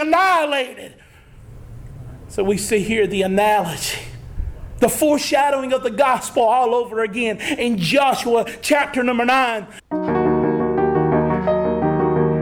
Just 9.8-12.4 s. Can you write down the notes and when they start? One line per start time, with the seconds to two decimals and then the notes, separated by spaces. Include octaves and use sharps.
9.91 F#3 D#4
10.08 D#2
10.15 F#4
10.25 D#2 D#4
10.43 D#2
10.60 D#2 F#4
10.77 D#2 G4
10.95 D#3 F#4
11.12 D#2 D#4
11.30 F#3 F#4
11.47 F#3 D#5
11.65 D#2
11.82 D#3 G4
11.99 D#3 F#4
12.16 D#2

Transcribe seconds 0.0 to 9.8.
annihilated. So we see here the analogy the foreshadowing of the gospel all over again in Joshua chapter number 9.